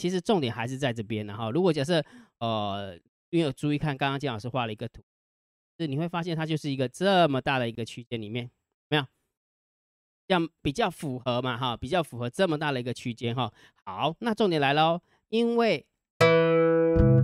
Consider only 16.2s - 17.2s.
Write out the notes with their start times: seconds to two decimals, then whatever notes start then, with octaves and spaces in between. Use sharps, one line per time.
16.21 E3
16.96 G#2 C3